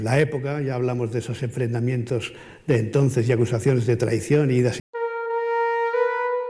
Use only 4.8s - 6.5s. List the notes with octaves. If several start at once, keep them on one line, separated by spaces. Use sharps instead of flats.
A#4
A#4
B4